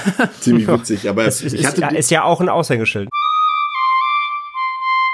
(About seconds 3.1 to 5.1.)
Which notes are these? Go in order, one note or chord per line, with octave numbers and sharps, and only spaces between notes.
D6
D#6
D6
D6
C6
D6
C6
C6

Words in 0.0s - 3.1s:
ziemlich witzig. Aber ist, ich hatte ist, ja, ist ja auch ein Aushängeschild.